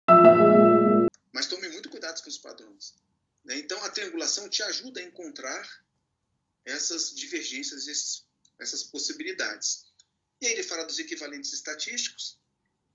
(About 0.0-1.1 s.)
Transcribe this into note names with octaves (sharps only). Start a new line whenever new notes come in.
F3 E5 E6
A#2 E5 E6
G#3
A#2
G#3
A#2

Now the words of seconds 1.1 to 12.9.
Mas tome muito cuidado com os padrões. Né? Então, a triangulação te ajuda a encontrar essas divergências, esses, essas possibilidades. E aí ele fala dos equivalentes estatísticos.